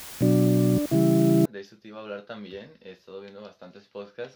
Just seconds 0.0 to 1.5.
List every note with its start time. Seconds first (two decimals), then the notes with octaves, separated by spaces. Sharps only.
0.21 B2 F#3 D4
0.91 C#3 E3 G3 E4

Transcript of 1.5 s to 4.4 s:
de eso te iba a hablar también. He estado viendo bastantes podcasts,